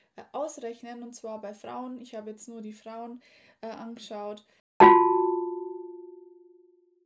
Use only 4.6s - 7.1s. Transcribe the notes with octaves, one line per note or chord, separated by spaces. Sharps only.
F4 F#4 A5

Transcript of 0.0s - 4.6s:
äh, ausrechnen. Und zwar bei Frauen, ich habe jetzt nur die Frauen äh, angeschaut,